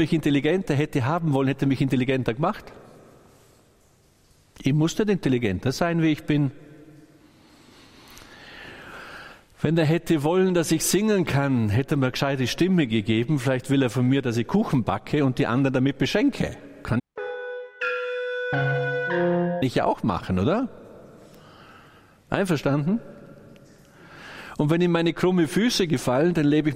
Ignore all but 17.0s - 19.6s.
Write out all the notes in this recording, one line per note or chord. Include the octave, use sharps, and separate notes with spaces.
G#4 B4
B4 F6 G#6 D#7
C#3 F5 F#6
F3 A#5 G6 G#6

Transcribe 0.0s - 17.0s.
mich intelligenter hätte haben wollen, hätte er mich intelligenter gemacht. Ich musste intelligenter sein, wie ich bin. Wenn er hätte wollen, dass ich singen kann, hätte er mir gescheite Stimme gegeben. Vielleicht will er von mir, dass ich Kuchen backe und die anderen damit beschenke. Kann